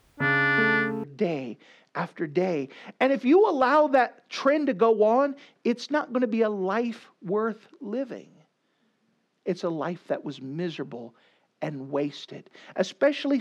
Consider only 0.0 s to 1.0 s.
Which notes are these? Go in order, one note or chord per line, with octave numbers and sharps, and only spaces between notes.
C#3 D4
A3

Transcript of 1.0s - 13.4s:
day after day? And if you allow that trend to go on, it's not going to be a life worth living. It's a life that was miserable and wasted, especially